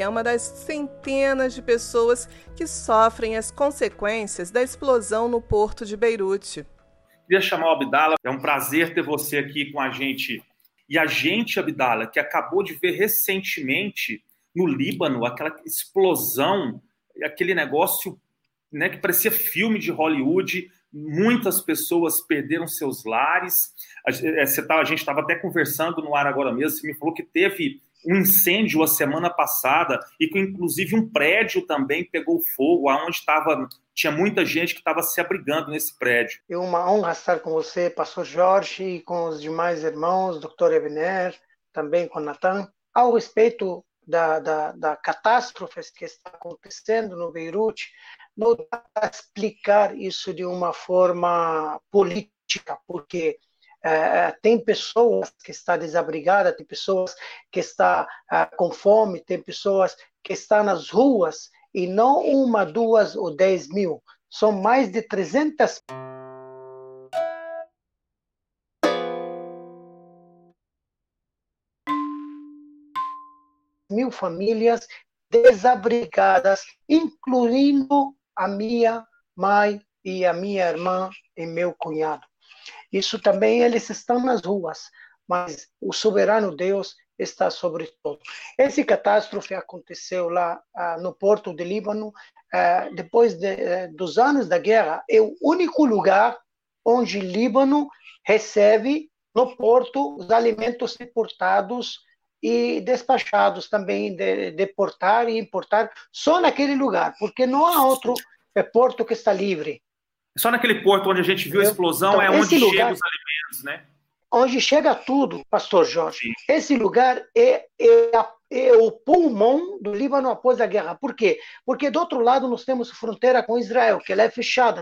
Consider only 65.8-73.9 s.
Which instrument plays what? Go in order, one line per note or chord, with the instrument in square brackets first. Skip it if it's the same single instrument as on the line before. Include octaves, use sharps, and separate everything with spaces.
[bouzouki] C3
E4 E5 F#5
[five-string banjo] F3 B3 G#4 B4 D5
[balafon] D4 C6
C6